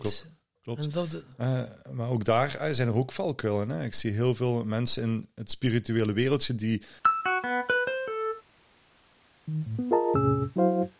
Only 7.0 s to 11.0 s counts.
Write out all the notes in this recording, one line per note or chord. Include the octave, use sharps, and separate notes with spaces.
E6
F#4
B3
B4
C5
A4
D#3
A2
B3
F4 G#4 A#4 D#5 A5 A#5
E2 A2 C3 C#4 G#4 E6
F#3 E4 F#4 C5 F5